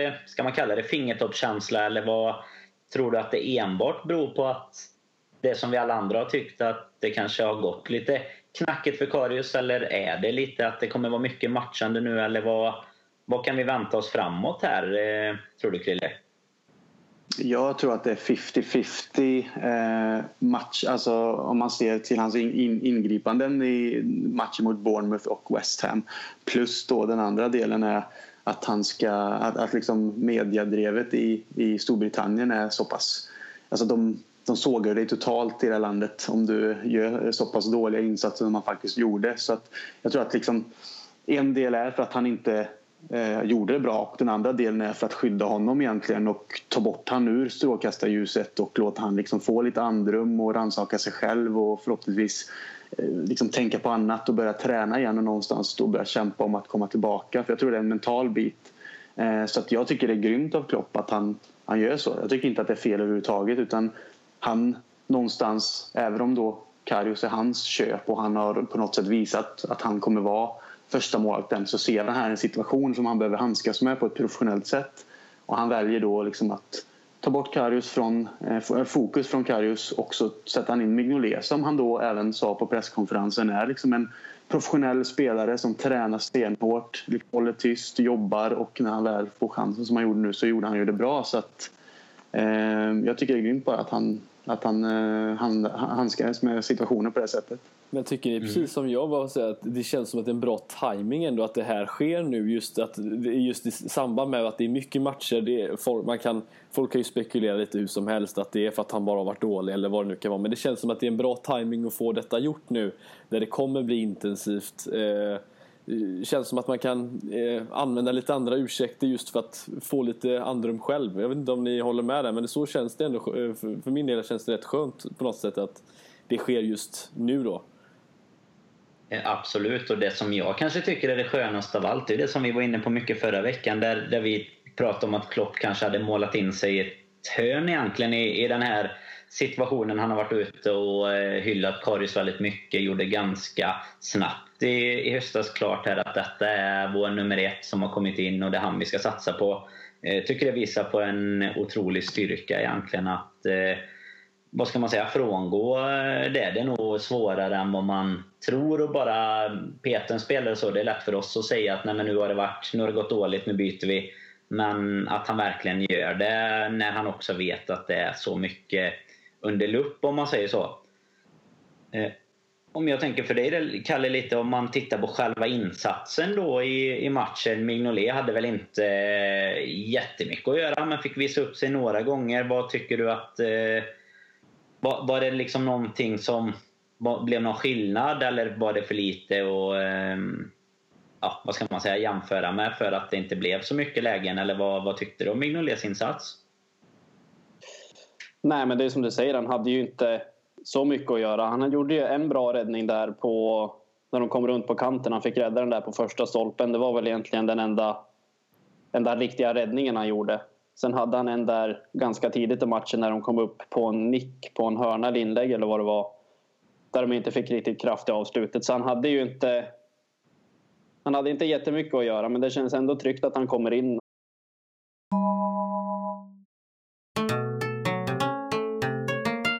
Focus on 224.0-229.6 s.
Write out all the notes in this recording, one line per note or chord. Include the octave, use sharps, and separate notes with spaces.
G3 D#5 G#5 B5
A3
B2
A4
F#3
C3
C#4
A3
C3
C#5
A#3
F5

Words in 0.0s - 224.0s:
ska man kalla det fingertoppskänsla eller vad tror du att det enbart beror på att det som vi alla andra har tyckt att det kanske har gått lite knackigt för Karius eller är det lite att det kommer vara mycket matchande nu eller vad, vad kan vi vänta oss framåt här, eh, tror du Krille? Jag tror att det är 50-50 eh, match. Alltså om man ser till hans ingripanden i matchen mot Bournemouth och West Ham. Plus då den andra delen är att han ska, att, att liksom mediadrevet i, i Storbritannien är så pass, alltså de, de sågar dig totalt i det här landet om du gör så pass dåliga insatser som han faktiskt gjorde. Så att jag tror att liksom en del är för att han inte eh, gjorde det bra och den andra delen är för att skydda honom egentligen och ta bort han ur strålkastarljuset och låta han liksom få lite andrum och rannsaka sig själv och förhoppningsvis eh, liksom tänka på annat och börja träna igen och någonstans då börja kämpa om att komma tillbaka för jag tror det är en mental bit. Eh, så att jag tycker det är grymt av Klopp att han, han gör så. Jag tycker inte att det är fel överhuvudtaget utan han någonstans, även om då Karius är hans köp och han har på något sätt visat att han kommer vara första målvakten så ser han här en situation som han behöver handskas med på ett professionellt sätt. Och han väljer då liksom att ta bort Karius från, eh, fokus från Karius och så sätter han in Mignolet som han då även sa på presskonferensen är liksom en professionell spelare som tränar stenhårt, liksom håller tyst, jobbar och när han väl får chansen som han gjorde nu så gjorde han ju det bra. Så att, eh, jag tycker det är grymt bara att han att han eh, hand, handskades med situationen på det sättet. Men tycker ni precis mm. som jag var säga att det känns som att det är en bra timing ändå att det här sker nu just, att, just i samband med att det är mycket matcher. Det är, folk, man kan, folk kan ju spekulera lite hur som helst att det är för att han bara har varit dålig eller vad det nu kan vara. Men det känns som att det är en bra timing att få detta gjort nu. Där det kommer bli intensivt. Eh, Eh, känns som att man kan eh, använda lite andra ursäkter just för att få lite andrum själv. Jag vet inte om ni håller med där men så känns det ändå. Eh, för, för min del känns det rätt skönt på något sätt att det sker just nu då. Eh, absolut och det som jag kanske tycker är det skönaste av allt är det som vi var inne på mycket förra veckan där, där vi pratade om att Klopp kanske hade målat in sig i ett hörn egentligen i, i den här situationen. Han har varit ute och hyllat Karius väldigt mycket, gjorde ganska snabbt det i höstas klart här att detta är vår nummer ett som har kommit in och det är han vi ska satsa på. Eh, jag tycker det visar på en otrolig styrka egentligen att eh, vad ska man säga, frångå eh, det. Det är nog svårare än vad man tror och bara peta en spelare så. Det är lätt för oss att säga att Nej, men nu har det varit, nu har det gått dåligt, nu byter vi. Men att han verkligen gör det när han också vet att det är så mycket under lupp om man säger så. Om jag tänker för dig Kalle lite om man tittar på själva insatsen då i, i matchen. Mignolet hade väl inte eh, jättemycket att göra men fick visa upp sig några gånger. Vad tycker du att... Eh, var, var det liksom någonting som var, blev någon skillnad eller var det för lite och eh, ja, vad ska man säga, jämföra med för att det inte blev så mycket lägen? Eller vad, vad tyckte du om Mignolets insats? Nej men det är som du säger, han hade ju inte så mycket att göra. Han gjorde ju en bra räddning där på när de kom runt på kanten. Han fick rädda den där på första stolpen. Det var väl egentligen den enda, enda riktiga räddningen han gjorde. Sen hade han en där ganska tidigt i matchen när de kom upp på en nick på en hörna eller inlägg eller vad det var. Där de inte fick riktigt kraft i avslutet. Så han hade ju inte han hade inte jättemycket att göra men det känns ändå tryggt att han kommer in